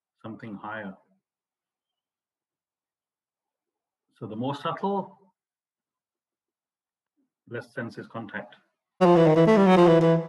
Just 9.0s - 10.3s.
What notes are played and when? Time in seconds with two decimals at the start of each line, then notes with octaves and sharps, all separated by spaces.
9.01 F#3
9.06 F3
9.16 E3
9.27 D#3
9.36 E3
9.47 A3
9.57 G3
9.67 F#3
9.77 F3
9.87 E3
10.01 E3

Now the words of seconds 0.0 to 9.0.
something higher. So the more subtle, less senses contact,